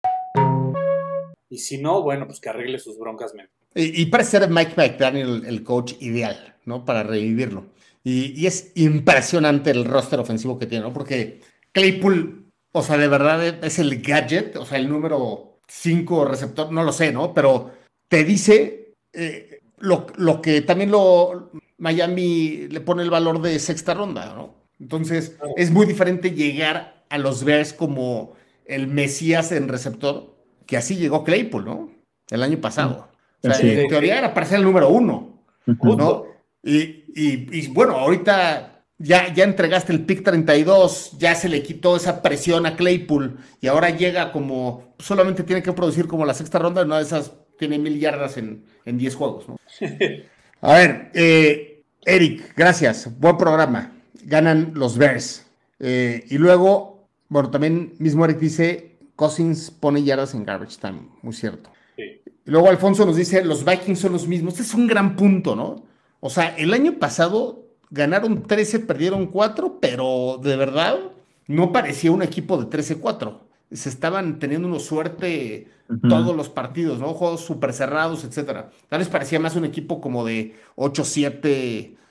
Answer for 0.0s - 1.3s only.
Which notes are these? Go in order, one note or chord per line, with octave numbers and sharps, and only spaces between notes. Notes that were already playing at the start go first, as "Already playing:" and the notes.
F#5
C3 E3 G#4 A#5
C#5